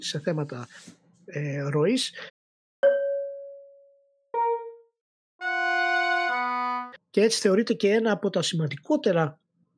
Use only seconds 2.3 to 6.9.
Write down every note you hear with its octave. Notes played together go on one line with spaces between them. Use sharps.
C#5
A#4
F4 F#5
B3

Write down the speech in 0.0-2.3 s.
σε θέματα ε, ροής